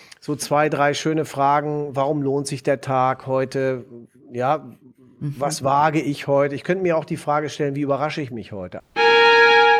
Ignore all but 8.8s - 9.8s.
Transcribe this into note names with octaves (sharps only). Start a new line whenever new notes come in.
A#4 G#5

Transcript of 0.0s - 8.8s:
so zwei, drei schöne Fragen. Warum lohnt sich der Tag heute? Ja, mhm. was wage ich heute? Ich könnte mir auch die Frage stellen, wie überrasche ich mich heute?